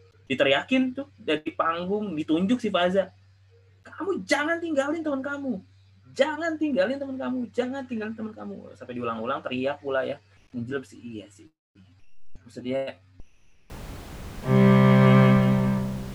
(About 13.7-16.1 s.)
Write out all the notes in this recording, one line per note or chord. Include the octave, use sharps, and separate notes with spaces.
C3 G3